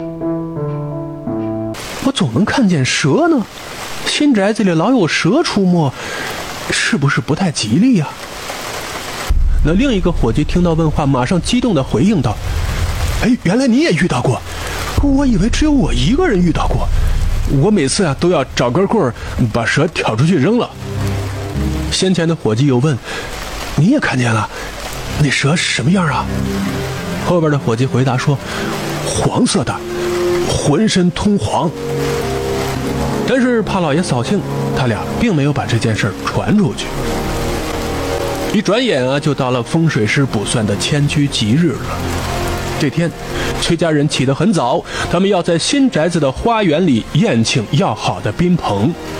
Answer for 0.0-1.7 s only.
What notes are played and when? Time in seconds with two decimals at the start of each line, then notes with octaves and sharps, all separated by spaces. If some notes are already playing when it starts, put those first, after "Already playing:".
Already playing: E3
0.21 E3
0.56 D3
0.91 E4
1.27 A2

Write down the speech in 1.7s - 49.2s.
我总能看见蛇呢？”新宅子里老有蛇出没，是不是不太吉利呀？那另一个伙计听到问话，马上激动地回应道：“哎，原来你也遇到过，我以为只有我一个人遇到过。我每次啊都要找根棍儿把蛇挑出去扔了。先前的伙计又问：“你也看见了？那蛇什么样啊？”后边的伙计回答说：“黄色的，浑身通黄。”但是怕老爷扫兴，他俩并没有把这件事传出去。一转眼啊，就到了风水师卜算的迁居吉日了。这天，崔家人起得很早，他们要在新宅子的花园里宴请要好的宾朋，